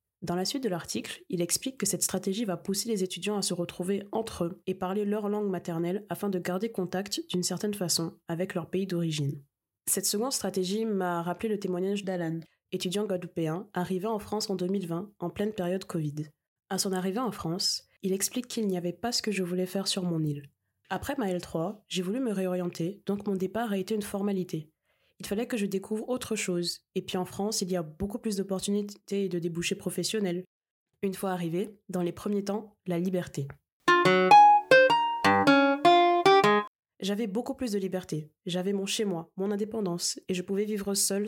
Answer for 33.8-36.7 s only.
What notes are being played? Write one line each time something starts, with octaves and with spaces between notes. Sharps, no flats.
F4
F#3
G#5
C5
A#5
G2
C#4
F4
G4
G#3